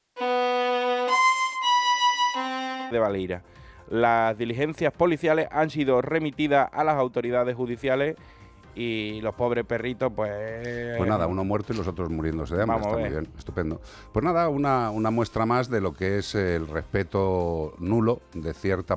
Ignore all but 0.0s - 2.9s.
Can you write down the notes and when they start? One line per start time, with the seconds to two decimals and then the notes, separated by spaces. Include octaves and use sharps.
0.18 B3
1.09 C6
1.63 B5
2.36 C4